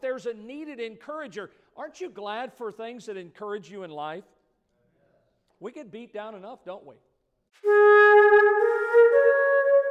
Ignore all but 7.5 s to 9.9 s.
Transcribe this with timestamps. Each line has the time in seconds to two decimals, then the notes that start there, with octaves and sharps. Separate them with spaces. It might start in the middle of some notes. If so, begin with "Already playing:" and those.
7.65 G#4
8.59 A#4
9.12 C#5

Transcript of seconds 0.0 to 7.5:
there's a needed encourager. Aren't you glad for things that encourage you in life? We get beat down enough, don't we?